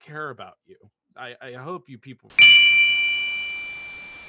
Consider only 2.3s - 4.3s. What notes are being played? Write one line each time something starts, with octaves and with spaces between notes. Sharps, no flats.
D7 F#7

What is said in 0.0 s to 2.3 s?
care about you I, I hope you people